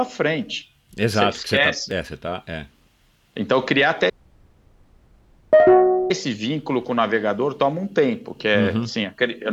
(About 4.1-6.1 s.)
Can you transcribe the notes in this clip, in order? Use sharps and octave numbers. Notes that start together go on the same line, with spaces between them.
D#5
F5
F#4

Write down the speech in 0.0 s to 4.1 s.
frente. Exato, você, esquece. você tá, é, você tá, é. Então, criar até